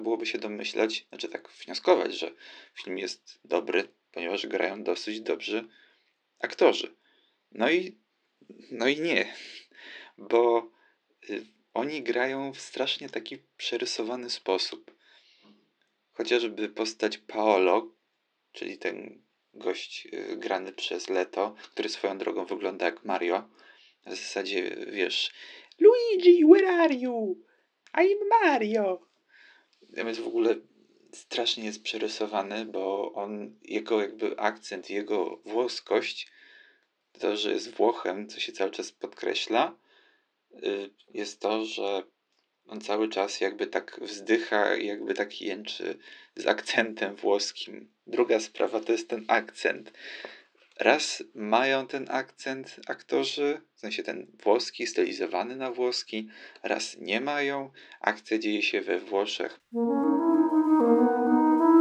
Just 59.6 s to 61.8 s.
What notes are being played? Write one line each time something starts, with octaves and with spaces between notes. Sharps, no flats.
A#3
C#4
D#4
E4
D#4
D#4
D#4
A#3
B3
D#4
E4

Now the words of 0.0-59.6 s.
byłoby się domyślać, znaczy tak wnioskować, że film jest dobry, ponieważ grają dosyć dobrzy aktorzy. No i, no i nie, bo y, oni grają w strasznie taki przerysowany sposób. Chociażby postać Paolo, czyli ten gość y, grany przez Leto, który swoją drogą wygląda jak Mario. W zasadzie, wiesz, Luigi, where are you? I'm Mario. Więc w ogóle strasznie jest przerysowany, bo on, jego jakby akcent, jego włoskość, to, że jest Włochem, co się cały czas podkreśla, jest to, że on cały czas jakby tak wzdycha jakby tak jęczy z akcentem włoskim. Druga sprawa to jest ten akcent. Raz mają ten akcent aktorzy, w sensie ten włoski, stylizowany na włoski, raz nie mają. Akcja dzieje się we Włoszech,